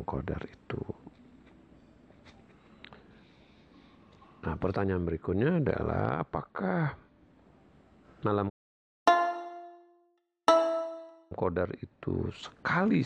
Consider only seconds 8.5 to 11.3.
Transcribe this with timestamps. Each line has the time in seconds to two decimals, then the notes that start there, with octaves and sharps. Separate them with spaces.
9.07 F4
10.48 E4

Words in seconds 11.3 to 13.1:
qadar itu sekali